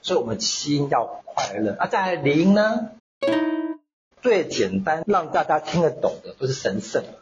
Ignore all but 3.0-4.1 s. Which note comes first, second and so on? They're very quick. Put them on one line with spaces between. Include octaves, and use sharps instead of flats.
C#5 E4 D#4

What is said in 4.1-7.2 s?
最简单让大家听得懂的，就是神圣，